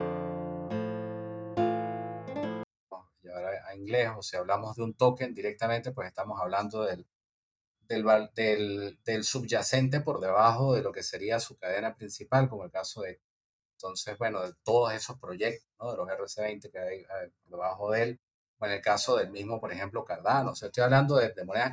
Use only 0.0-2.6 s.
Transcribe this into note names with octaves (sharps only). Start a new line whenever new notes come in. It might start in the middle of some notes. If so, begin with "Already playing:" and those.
Already playing: F2 D3 F3
A2 F3
A2 E3 F4
C4
D4
A2 F3 E4